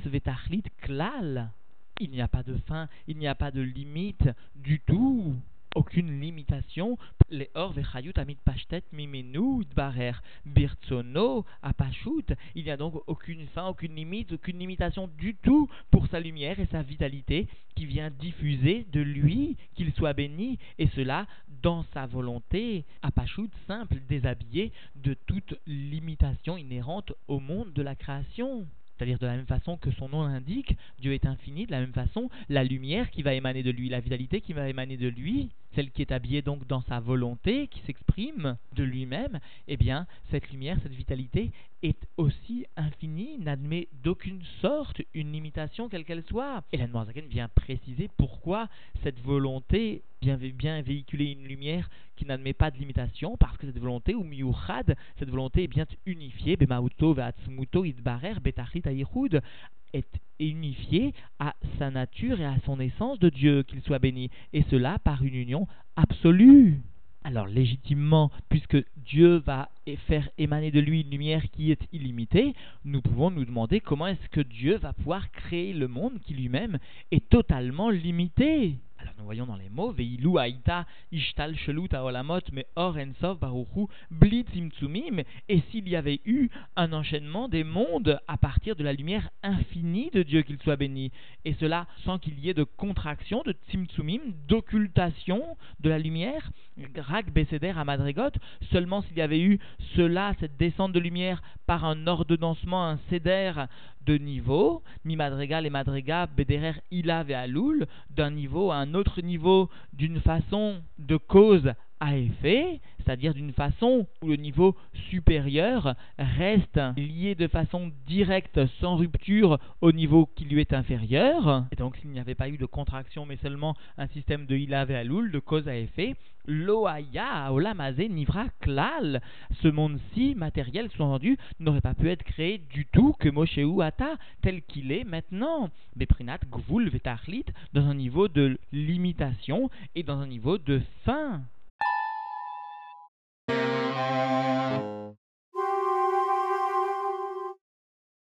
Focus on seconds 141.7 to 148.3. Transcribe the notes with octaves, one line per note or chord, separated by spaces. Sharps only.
G#5 A5 B5
C3 A#3
C4
G#2
F#4 G4 C6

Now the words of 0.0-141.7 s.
vetachlit klal il n'y a pas de fin, il n'y a pas de limite du tout. Aucune limitation. Les or vechayut amit pashtet mimenu birtsono apashut. Il n'y a donc aucune fin, aucune limite, aucune limitation du tout pour sa lumière et sa vitalité qui vient diffuser de lui, qu'il soit béni, et cela dans sa volonté, apashut, simple, déshabillé de toute limitation inhérente au monde de la création. C'est-à-dire de la même façon que son nom l'indique, Dieu est infini, de la même façon, la lumière qui va émaner de lui, la vitalité qui va émaner de lui, celle qui est habillée donc dans sa volonté, qui s'exprime de lui-même, eh bien, cette lumière, cette vitalité est aussi infinie, n'admet d'aucune sorte une limitation quelle qu'elle soit. Et la vient préciser pourquoi cette volonté vient bien véhiculer une lumière qui n'admet pas de limitation, parce que cette volonté, ou miuchad, cette volonté est bien unifiée, bemauto idbarer betachit est unifié à sa nature et à son essence de Dieu, qu'il soit béni, et cela par une union absolue. Alors légitimement, puisque Dieu va faire émaner de lui une lumière qui est illimitée, nous pouvons nous demander comment est-ce que Dieu va pouvoir créer le monde qui lui-même est totalement limité. Nous voyons dans les mots, Veilou Aïta Ishtal Shelut Aolamot, mais Or Baruchu et s'il y avait eu un enchaînement des mondes à partir de la lumière infinie de Dieu qu'il soit béni, et cela sans qu'il y ait de contraction, de Tzimtzumim, d'occultation de la lumière, Rak Beseder à Madrigot, seulement s'il y avait eu cela, cette descente de lumière par un ordonnancement, un céder de niveau, mi madrigal et madriga, bederer ila ve alul, d'un niveau à un autre niveau, d'une façon de cause à effet, c'est-à-dire d'une façon où le niveau supérieur reste lié de façon directe, sans rupture, au niveau qui lui est inférieur. Et donc s'il n'y avait pas eu de contraction, mais seulement un système de ilav et aloul, de cause à effet, l'oaya, olamazé, nivra, klal, ce monde-ci matériel, sous-entendu, n'aurait pas pu être créé du tout que Moshe Ata, tel qu'il est maintenant. Beprinat, gvul, vetachlit, dans un niveau de limitation et dans un niveau de fin